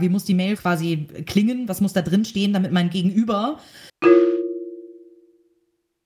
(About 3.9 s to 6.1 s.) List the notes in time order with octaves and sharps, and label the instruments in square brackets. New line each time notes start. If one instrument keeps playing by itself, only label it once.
[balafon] E4 F4 A#4 C#5